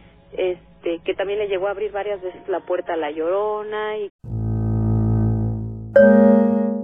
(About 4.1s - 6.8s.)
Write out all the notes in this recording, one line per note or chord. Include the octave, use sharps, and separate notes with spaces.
A1
G#3 A#3 C#5